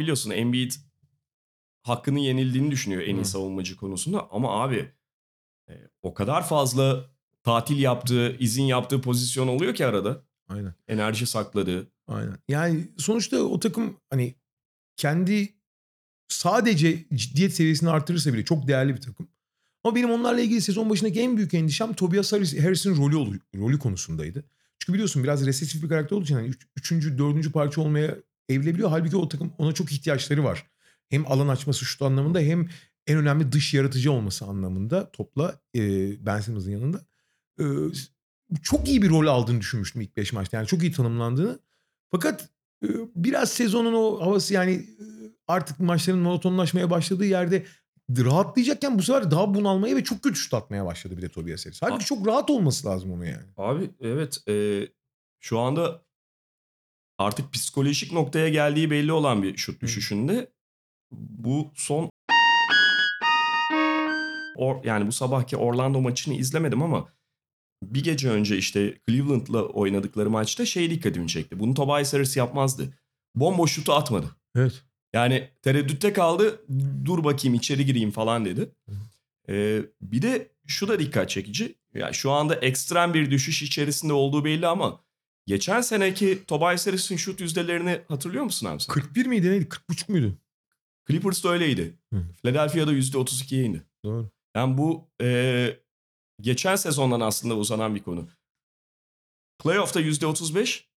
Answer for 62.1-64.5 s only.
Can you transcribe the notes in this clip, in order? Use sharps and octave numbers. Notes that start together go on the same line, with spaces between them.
A#5
F#6 G#6
A#5 D#6
D#4 C#5
G6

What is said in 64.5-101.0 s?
or, yani bu sabahki Orlando maçını izlemedim ama bir gece önce işte Cleveland'la oynadıkları maçta şey dikkatimi çekti. Bunu Tobias Harris yapmazdı. Bomboş şutu atmadı. Evet. Yani tereddütte kaldı. Dur bakayım içeri gireyim falan dedi. Ee, bir de şu da dikkat çekici. Ya şu anda ekstrem bir düşüş içerisinde olduğu belli ama geçen seneki Tobias Harris'in şut yüzdelerini hatırlıyor musun abi sen? 41 miydi neydi? 40.5 muydu? Clippers'da öyleydi. Hı. Philadelphia'da %32'ye indi. Doğru. Yani bu e, geçen sezondan aslında uzanan bir konu. Playoff'ta %35